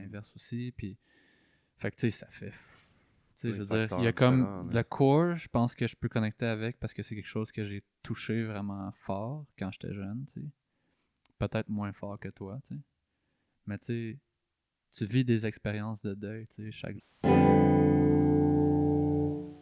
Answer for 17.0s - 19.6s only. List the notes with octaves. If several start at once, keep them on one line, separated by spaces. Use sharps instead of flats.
F2 D3 G3 B3